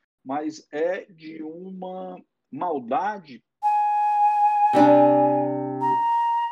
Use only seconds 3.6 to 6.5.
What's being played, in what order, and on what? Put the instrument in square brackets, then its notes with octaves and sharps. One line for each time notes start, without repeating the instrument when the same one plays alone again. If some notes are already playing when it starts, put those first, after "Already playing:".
[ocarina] G#5
[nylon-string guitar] C3 G3 D4
[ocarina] A#5